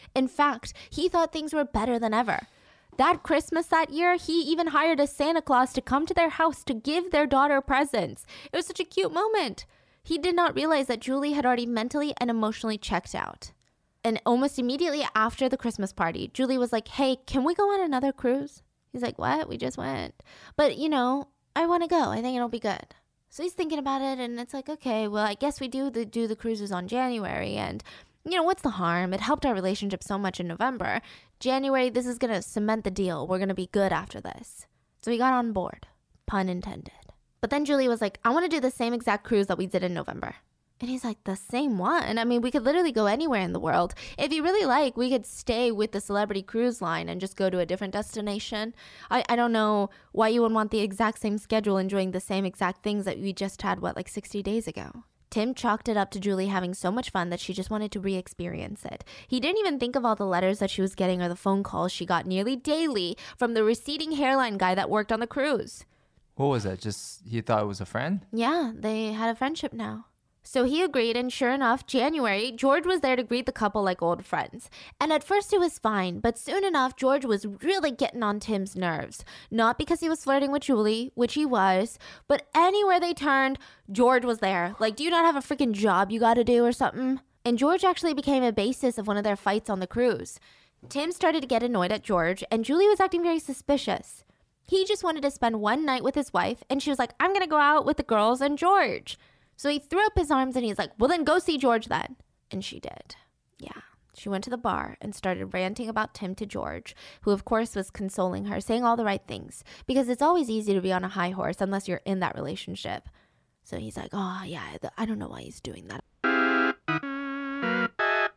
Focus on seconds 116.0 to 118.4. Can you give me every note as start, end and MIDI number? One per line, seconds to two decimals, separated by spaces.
116.24 116.71 60
116.24 116.71 64
116.24 116.71 67
116.24 116.71 68
116.24 116.71 77
116.88 116.98 51
116.88 116.98 64
116.88 116.98 78
116.88 116.98 83
116.88 116.98 87
117.03 117.63 61
117.63 117.86 54
117.63 117.86 58
117.63 117.86 71
117.63 117.86 77
117.99 118.26 66
117.99 118.26 68
117.99 118.26 75
117.99 118.26 76
117.99 118.26 80
117.99 118.26 81